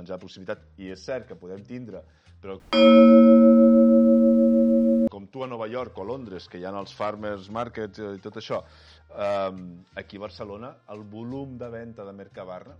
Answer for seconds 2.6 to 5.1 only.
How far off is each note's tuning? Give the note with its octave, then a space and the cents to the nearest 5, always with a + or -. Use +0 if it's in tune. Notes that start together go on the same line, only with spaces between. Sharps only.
A#3 -5 E4 -25 C#5 -25